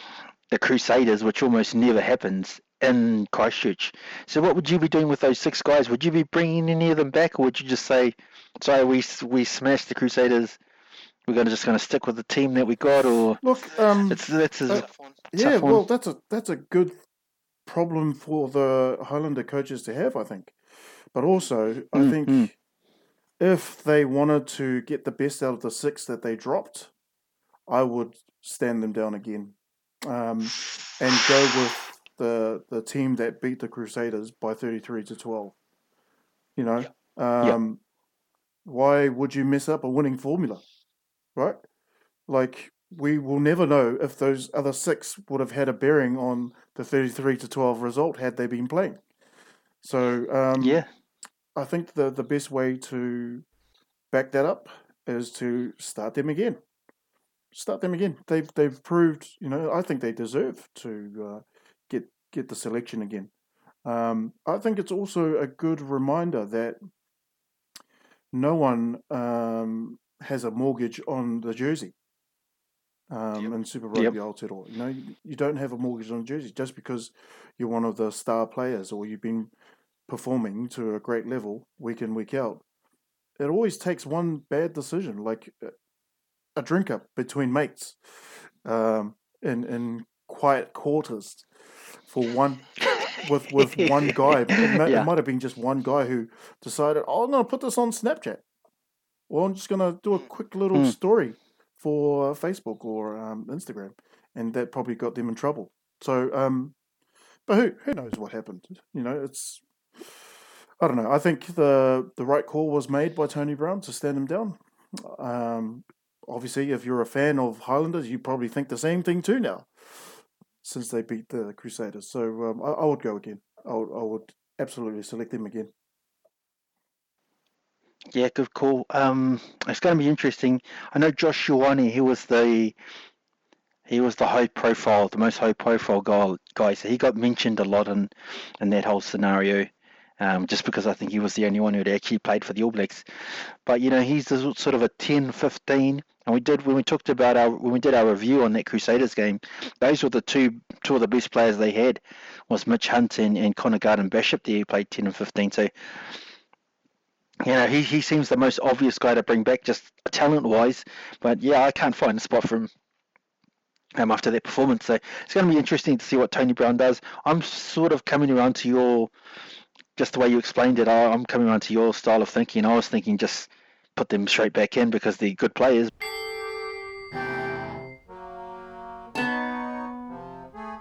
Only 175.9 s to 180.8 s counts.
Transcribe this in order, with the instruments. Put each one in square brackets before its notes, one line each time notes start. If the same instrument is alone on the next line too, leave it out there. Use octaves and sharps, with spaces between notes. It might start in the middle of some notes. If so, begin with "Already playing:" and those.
[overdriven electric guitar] G4 [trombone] A4 [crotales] C7
[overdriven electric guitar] E2 A3 [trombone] C3 [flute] G4
[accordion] F#3 A#3
[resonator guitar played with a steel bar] B3 A5 [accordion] D#4 C#5
[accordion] C3 F3
A3 G#4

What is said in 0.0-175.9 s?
the Crusaders, which almost never happens in Christchurch. So, what would you be doing with those six guys? Would you be bringing any of them back, or would you just say, "Sorry, we we smashed the Crusaders. We're gonna just gonna stick with the team that we got"? Or Look, um, it's that's a, Uh, yeah, one. well, that's a that's a good problem for the Highlander coaches to have, I think. But also, I Mm, think mm. if they wanted to get the best out of the six that they dropped, I would stand them down again, um, and go with the the team that beat the Crusaders by thirty three to twelve. You know, um, why would you mess up a winning formula, right? Like we will never know if those other six would have had a bearing on the 33 to 12 result had they been playing. So um, yeah, I think the the best way to back that up is to start them again. Start them again. They've they've proved, you know, I think they deserve to uh, get get the selection again. Um, I think it's also a good reminder that no one um, has a mortgage on the jersey um, in Super Rugby Yep. Aotearoa. You know, you, you don't have a mortgage on a jersey just because you're one of the star players or you've been performing to a great level week in week out. It always takes one bad decision, like a- drink up between mates, um, in in quiet quarters, for one with with one guy. It, might, Yeah. it might have been just one guy who decided, "Oh, I'm going to put this on Snapchat," or I'm just going to do a quick little Mm. story for Facebook or um, Instagram, and that probably got them in trouble. So, um, but who who knows what happened? You know, it's I don't know. I think the the right call was made by Tony Brown to stand him down. Um, obviously, if you're a fan of Highlanders, you probably think the same thing too now, since they beat the Crusaders. So um, I, I would go again. I would, I would absolutely select them again. yeah, good call. Um, it's going to be interesting. I know Josh Ioane, he was the he was the high profile, the most high profile guy, guy. So he got mentioned a lot in in that whole scenario. Um, just because I think he was the only one who had actually played for the All Blacks. But you know, he's sort of a 10, 15. And we did when we talked about our when we did our review on that Crusaders game, those were the two two of the best players they had was Mitch Hunt and, and Connor Garden-Bachop there who played ten and fifteen. So you know, he, he seems the most obvious guy to bring back just talent wise. But yeah, I can't find a spot for him um, after that performance. So it's going to be interesting to see what Tony Brown does. I'm sort of coming around to your, just the way you explained it, I- I'm coming around to your style of thinking. I was thinking just put them straight back in because they're good players.